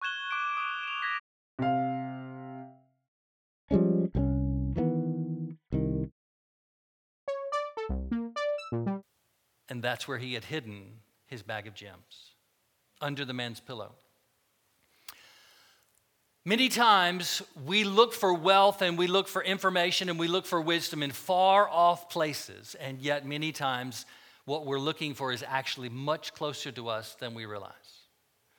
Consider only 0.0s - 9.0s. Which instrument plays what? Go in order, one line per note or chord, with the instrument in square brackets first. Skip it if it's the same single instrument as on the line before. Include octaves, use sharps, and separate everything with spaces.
[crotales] C#6 F#6 G#6 E7 G7
D6 D7
D#6
E7 F7
G#6 A#6 B6
[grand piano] C3 F5
[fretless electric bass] F3 G3 G#3 C#4
C2 F3 C#4
D#3 E3 A3 B3
C2 D#3
[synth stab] C#5
D5
A4
C2
A#3
D5
E6
A#2
G3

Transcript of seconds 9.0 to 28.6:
and that's where he had hidden his bag of gems under the man's pillow. Many times we look for wealth and we look for information and we look for wisdom in far off places, and yet many times what we're looking for is actually much closer to us than we realize.